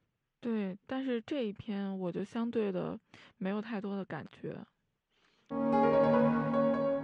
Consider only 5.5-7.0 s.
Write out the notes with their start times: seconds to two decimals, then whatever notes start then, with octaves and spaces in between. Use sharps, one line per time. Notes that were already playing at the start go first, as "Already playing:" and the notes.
Already playing: D#3 A#3 C#4
5.72 G#4
5.83 A#4
5.93 C#5
6.04 C#5
6.13 B4
6.54 C#5
6.74 C#5